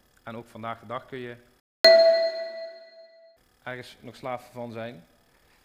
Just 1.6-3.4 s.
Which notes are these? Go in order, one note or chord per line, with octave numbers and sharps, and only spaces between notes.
E5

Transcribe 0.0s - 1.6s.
En ook vandaag de dag kun je